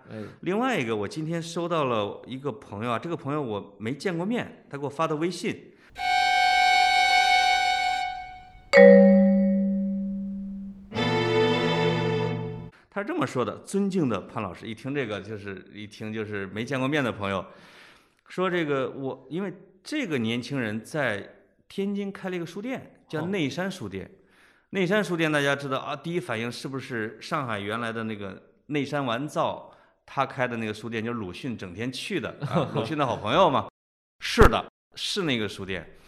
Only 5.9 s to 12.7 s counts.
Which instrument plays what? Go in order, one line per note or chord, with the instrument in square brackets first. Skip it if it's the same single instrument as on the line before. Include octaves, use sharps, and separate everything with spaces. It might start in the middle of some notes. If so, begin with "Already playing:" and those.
[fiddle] F#5 G5
[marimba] G3 B4 C#5
[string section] A#2 E3 B3 A4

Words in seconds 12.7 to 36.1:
他是这么说的：“尊敬的潘老师，一听这个就是一听就是没见过面的朋友，说这个我因为这个年轻人在天津开了一个书店，叫内山书店。内山书店大家知道啊，第一反应是不是上海原来的那个内山完造他开的那个书店，就是鲁迅整天去的啊，鲁迅的好朋友嘛。是的，是那个书店，